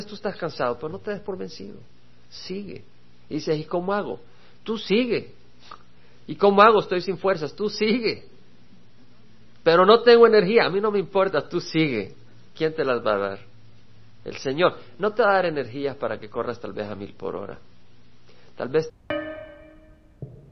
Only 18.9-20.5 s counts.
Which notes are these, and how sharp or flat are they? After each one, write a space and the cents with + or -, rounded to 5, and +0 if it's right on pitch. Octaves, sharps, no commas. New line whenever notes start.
D#4 +0 D5 +0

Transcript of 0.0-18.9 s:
tú estás cansado, pero no te des por vencido. Sigue. Y dices, ¿y cómo hago? Tú sigue. ¿Y cómo hago? Estoy sin fuerzas. Tú sigue. Pero no tengo energía. A mí no me importa. Tú sigue. ¿Quién te las va a dar? El Señor. No te va a dar energías para que corras tal vez a mil por hora. Tal vez